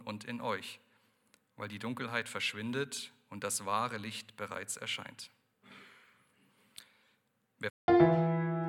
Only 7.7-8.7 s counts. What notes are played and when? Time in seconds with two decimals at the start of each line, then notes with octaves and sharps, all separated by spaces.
7.88 F4
8.00 E3 E4